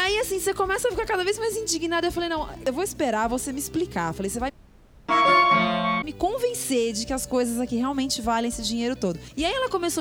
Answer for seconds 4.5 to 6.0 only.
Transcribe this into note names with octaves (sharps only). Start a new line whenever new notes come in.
A#3 E4 C#6
F4 C#5
F3 A3
C#6